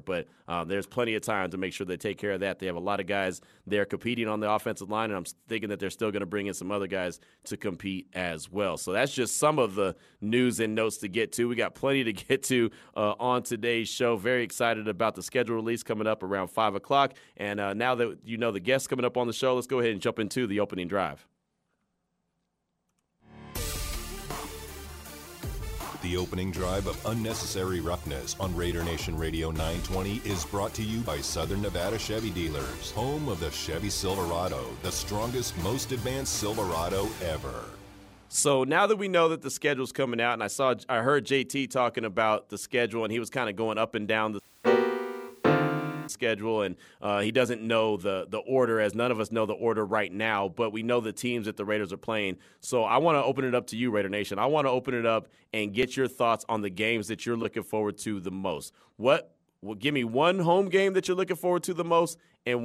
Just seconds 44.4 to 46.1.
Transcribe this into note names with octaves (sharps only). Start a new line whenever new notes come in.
A#3 B3 F#4 G4 A#4
D3 D#3 C4 F4 A4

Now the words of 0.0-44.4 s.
But uh, there's plenty of time to make sure they take care of that. They have a lot of guys there competing on the offensive line, and I'm thinking that they're still going to bring in some other guys to compete as well. So that's just some of the news and notes to get to. We got plenty to get to uh, on today today's show. Very excited about the schedule release coming up around 5 o'clock. And uh, now that you know the guests coming up on the show, let's go ahead and jump into the opening drive. The opening drive of Unnecessary Roughness on Raider Nation Radio 920 is brought to you by Southern Nevada Chevy Dealers, home of the Chevy Silverado, the strongest, most advanced Silverado ever. So now that we know that the schedule's coming out, and I saw, I heard JT talking about the schedule, and he was kind of going up and down the